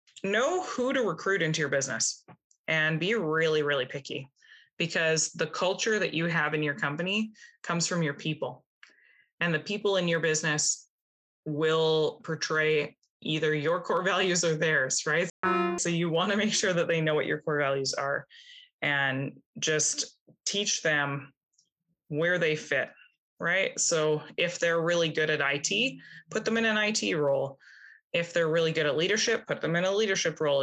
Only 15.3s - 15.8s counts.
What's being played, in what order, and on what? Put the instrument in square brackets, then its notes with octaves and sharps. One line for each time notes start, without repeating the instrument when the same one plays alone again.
[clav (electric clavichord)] F#3 [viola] F4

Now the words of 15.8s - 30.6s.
So you want to make sure that they know what your core values are and just teach them where they fit right? So if they're really good at IT, put them in an IT role. If they're really good at leadership, put them in a leadership role.